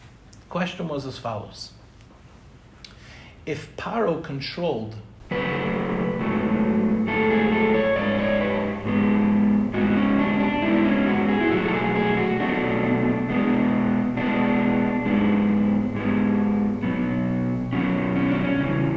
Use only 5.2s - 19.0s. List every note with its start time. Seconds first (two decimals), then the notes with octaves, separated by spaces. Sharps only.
5.31 F#2 C#3 F#3 A3 B4
6.19 G#2 F#3 A3
7.08 G#2 F#3 A3 A4
7.30 G#4
7.52 A4
7.74 C#5
7.96 G#2 G#3 D5
8.19 C#5
8.41 B4
8.85 G#2 G#3 B3
9.73 G#2 G#3 B3 F#4
9.96 C#4
10.19 D4
10.40 D4
10.62 G#2 G#3 B3 E4
10.85 C#4
11.07 F#4
11.28 G#4
11.40 E4
11.51 B2 F#3 A3 F#4
11.65 A4
11.74 G#4
11.96 G#4
12.17 F#4
12.40 B2 F#3 A3 D4
13.29 B2 G#3 B3
14.17 B2 G#3 B3 D4
15.06 G#2 G#3 B3
15.95 G#2 G#3 B3
16.83 B2 F#3 B3
17.72 B2 F#3 B3 C#4
18.16 C#4
18.31 D4
18.44 C#4
18.61 E2 C#3 E3